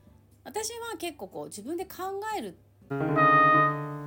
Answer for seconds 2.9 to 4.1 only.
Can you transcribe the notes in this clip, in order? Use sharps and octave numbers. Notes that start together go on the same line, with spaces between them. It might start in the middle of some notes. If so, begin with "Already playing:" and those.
Already playing: C#3
D#3
D3
C#3 D#5
D3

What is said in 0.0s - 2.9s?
私は結構こう自分で考える